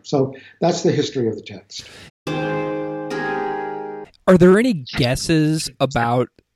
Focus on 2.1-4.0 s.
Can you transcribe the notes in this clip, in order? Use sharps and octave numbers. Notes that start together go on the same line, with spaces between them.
D#3 G#3 C5 D6
G#3 G4 G#4 A#4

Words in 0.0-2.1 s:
So that's the history of the text.